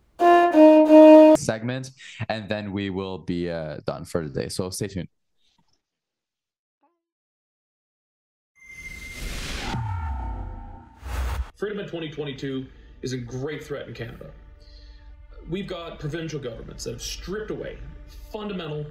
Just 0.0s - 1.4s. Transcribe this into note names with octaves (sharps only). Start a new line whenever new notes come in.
F4
D#4
D#4